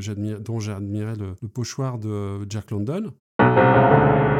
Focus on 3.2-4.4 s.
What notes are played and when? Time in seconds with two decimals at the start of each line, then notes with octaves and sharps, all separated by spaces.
3.39 B1 B2
3.56 C2 C3
3.74 C#2 C#3
3.91 D2 D3